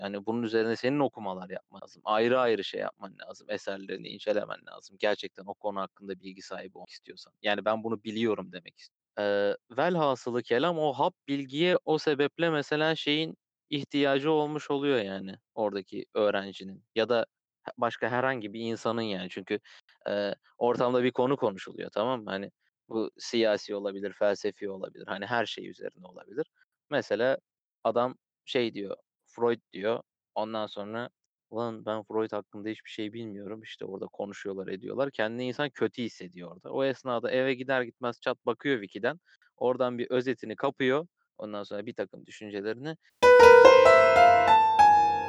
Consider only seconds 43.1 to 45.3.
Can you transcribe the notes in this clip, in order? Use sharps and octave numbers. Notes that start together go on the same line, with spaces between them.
B4
A#4
B4
C5
E5
F5
A5
G#5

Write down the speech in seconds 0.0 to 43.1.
Hani bunun üzerine senin okumalar yapman lazım. Ayrı ayrı şey yapman lazım. Eserlerini incelemen lazım. Gerçekten o konu hakkında bilgi sahibi olmak istiyorsan. Yani ben bunu biliyorum demek istiyorum. Ee, velhasılı kelam o hap bilgiye o sebeple mesela şeyin ihtiyacı olmuş oluyor yani oradaki öğrencinin ya da başka herhangi bir insanın yani çünkü e, ortamda bir konu konuşuluyor tamam mı? Hani bu siyasi olabilir, felsefi olabilir. Hani her şey üzerine olabilir. Mesela adam şey diyor, Freud diyor. Ondan sonra ulan ben Freud hakkında hiçbir şey bilmiyorum. İşte orada konuşuyorlar, ediyorlar. Kendini insan kötü hissediyor orada. O esnada eve gider gitmez çat bakıyor Wiki'den. Oradan bir özetini kapıyor. Ondan sonra bir takım düşüncelerini.